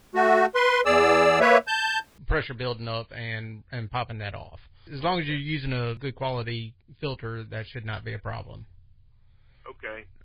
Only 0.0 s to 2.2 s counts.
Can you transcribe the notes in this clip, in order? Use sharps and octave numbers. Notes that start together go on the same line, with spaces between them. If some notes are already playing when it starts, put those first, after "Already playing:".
A3 F#4
B4 C6
E2 G#4 D5 E6
A#3 B4 C#5 E5
A5 G6